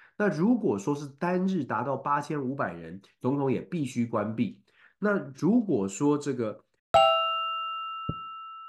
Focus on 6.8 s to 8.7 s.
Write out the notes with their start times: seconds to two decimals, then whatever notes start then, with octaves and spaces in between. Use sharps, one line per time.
6.94 E5 G5 E6 F7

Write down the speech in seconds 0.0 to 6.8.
那如果说是单日达到八千五百人，总统也必须关闭。那如果说这个